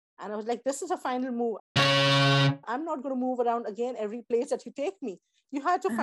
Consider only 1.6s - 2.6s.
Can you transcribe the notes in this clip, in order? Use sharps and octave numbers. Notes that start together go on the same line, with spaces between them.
C#3 C#5